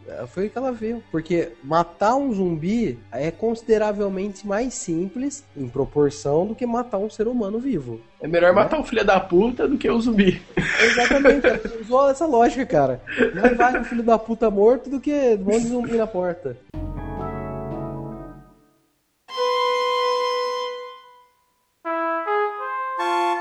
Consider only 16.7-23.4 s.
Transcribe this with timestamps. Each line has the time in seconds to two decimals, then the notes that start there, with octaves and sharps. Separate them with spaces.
16.74 F1 D3 G3 D#4
16.97 C#3 A3 G#5
17.17 F#3 F#4 E5
17.71 D3 E4 D#5
18.12 D#4
19.31 B4 C6
21.85 E4
22.26 G#4
22.60 C5
22.99 F4 A5 C#6